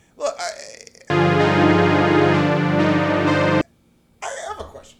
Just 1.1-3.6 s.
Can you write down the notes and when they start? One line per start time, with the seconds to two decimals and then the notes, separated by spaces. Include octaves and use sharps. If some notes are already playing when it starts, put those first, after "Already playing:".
Already playing: G2 D3 F3 F4 G#4
1.39 D#4
2.32 G2 D3 F3 D4
2.78 D#4
3.26 C5